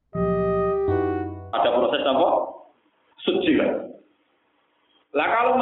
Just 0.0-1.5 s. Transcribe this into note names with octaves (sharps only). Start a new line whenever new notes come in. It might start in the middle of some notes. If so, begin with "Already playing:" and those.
C#2 A#2 F3 F#3 G4 D#5
F#2 D#4 E4 F#4 B4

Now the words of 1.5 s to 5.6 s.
ada proses apa? Fujirat. Lah kalau